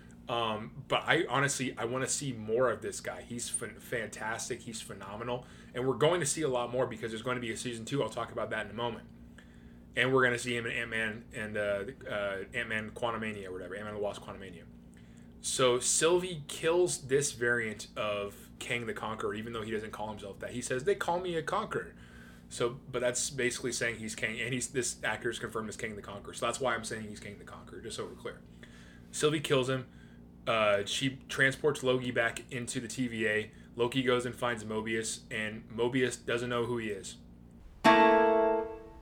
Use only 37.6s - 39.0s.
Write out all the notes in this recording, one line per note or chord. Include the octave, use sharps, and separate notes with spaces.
A3 A#3 E4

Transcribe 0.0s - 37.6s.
Um, but I honestly I want to see more of this guy. He's f- fantastic. He's phenomenal, and we're going to see a lot more because there's going to be a season two. I'll talk about that in a moment. And we're going to see him in Ant Man and uh, uh, Ant Man Quantumania or whatever, Ant Man and the Wasp Quantumania. So Sylvie kills this variant of Kang the Conqueror, even though he doesn't call himself that. He says they call me a conqueror. So, but that's basically saying he's Kang, and he's this actor is confirmed as Kang the Conqueror. So that's why I'm saying he's Kang the Conqueror, just so we're clear. Sylvie kills him uh, she transports Loki back into the TVA. Loki goes and finds Mobius, and Mobius doesn't know who he is.